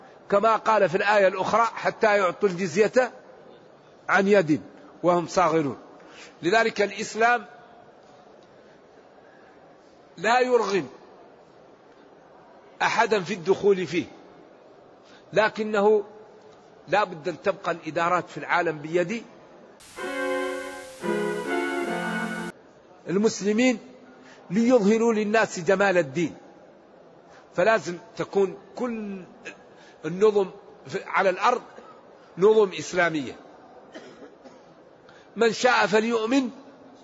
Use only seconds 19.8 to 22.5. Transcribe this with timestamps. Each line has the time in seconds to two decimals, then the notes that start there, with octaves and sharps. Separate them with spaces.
19.98 C#4 F#4 C5
21.01 F3 G#3 B4
21.44 C#4 F4 F#4 A4 F5 F#5
21.85 F3 A3 A#3 C4 F#5